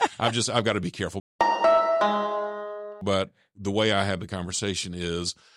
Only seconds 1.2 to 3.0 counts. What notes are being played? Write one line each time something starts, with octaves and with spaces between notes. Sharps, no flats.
A#5
E5
G#3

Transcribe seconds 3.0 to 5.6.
But the way I have the conversation is